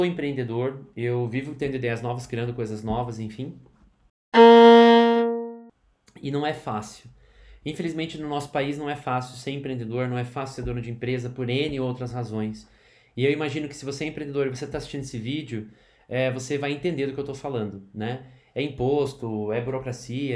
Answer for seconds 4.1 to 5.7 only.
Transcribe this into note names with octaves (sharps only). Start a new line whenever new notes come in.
A#3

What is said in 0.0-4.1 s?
empreendedor, eu vivo tendo ideias novas, criando coisas novas, enfim,